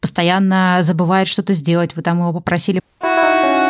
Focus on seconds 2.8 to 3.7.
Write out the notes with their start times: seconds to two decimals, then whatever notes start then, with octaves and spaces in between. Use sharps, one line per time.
3.03 E4 F#4
3.17 E4
3.23 D#4
3.43 C#4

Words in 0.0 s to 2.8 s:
постоянно забывает что-то сделать, вы там его попросили